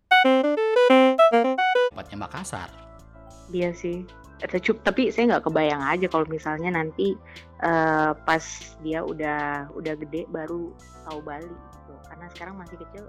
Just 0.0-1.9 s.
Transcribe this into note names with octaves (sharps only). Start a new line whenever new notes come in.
F#5
C4
D4
A4
B4
C4
E5
A#3
C4
F#5
B4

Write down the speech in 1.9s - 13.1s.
lipatnya Makassar Iya sih. Tapi, saya nggak kebayang aja kalau misalnya nanti eh, pas dia udah udah gede baru tahu Bali gitu. Karena sekarang masih kecil